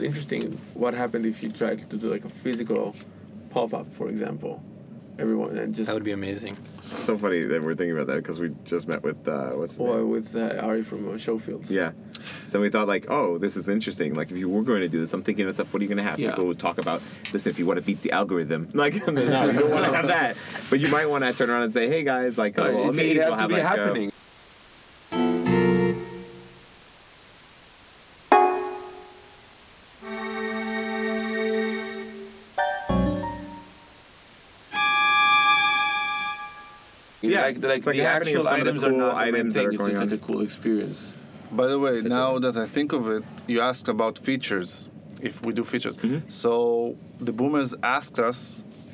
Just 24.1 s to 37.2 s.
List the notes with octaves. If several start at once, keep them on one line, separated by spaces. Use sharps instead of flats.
F3 B3 E4 A4
C2 F#3 F4 A4 A#4
F#4 G#4
A3 G4 A#6 C#7
D5 F#5 G5 A#5 G6 A6
B1 G#2 F#3 C4 C#5 G#5
D4
A#5
G#5 D6